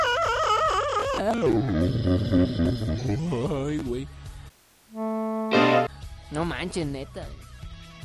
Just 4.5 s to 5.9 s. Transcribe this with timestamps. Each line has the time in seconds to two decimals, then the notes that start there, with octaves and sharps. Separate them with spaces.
4.90 A3
5.53 B2 D4 G4 A4 C5 D#5 F5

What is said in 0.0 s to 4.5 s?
Ay, güey.